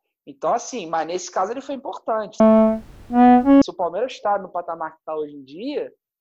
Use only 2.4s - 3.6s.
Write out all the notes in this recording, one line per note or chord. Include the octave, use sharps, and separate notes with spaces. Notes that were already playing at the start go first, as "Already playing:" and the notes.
Already playing: A3
B3
C#4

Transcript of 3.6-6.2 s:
Se o Palmeiras está no patamar que está hoje em dia,